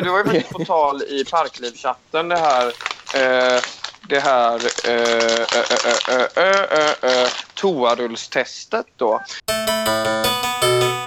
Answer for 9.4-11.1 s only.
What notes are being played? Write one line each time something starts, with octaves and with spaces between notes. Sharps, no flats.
A3 A5
A3 B5
A2 B5
A2
B3 B4
B3
B2 A4
B3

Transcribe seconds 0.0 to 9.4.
det var ju faktiskt på tal i Parkliv-chatten det här... Eh, det här eh, eh, eh, eh, toarullstestet då.